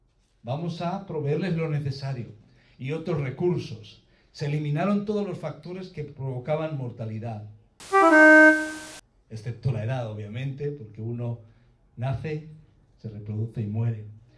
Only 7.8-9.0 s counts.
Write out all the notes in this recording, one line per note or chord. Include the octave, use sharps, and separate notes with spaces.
G4
E4
D#4